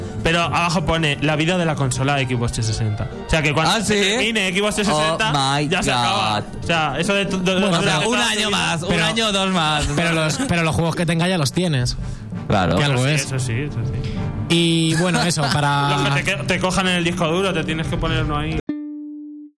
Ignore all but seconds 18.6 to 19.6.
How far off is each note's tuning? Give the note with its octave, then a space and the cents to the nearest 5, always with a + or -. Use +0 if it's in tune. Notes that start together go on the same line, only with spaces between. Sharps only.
D4 +20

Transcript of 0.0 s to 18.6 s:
pero abajo pone la vida de la consola de Xbox 360. O sea que cuando ¿Ah, se sí? termine Xbox 360 Oh my ya se God. acaba. O sea, eso de, de- de- Bueno, durante un año más, un Pero- año o dos más. Pero los, pero los juegos que tenga ya los tienes. Claro. Que algo Sí, es. Eso sí, eso sí. Y bueno, eso, Los que para. te, que- te cojan en el disco duro, te tienes que ponerlo ahí.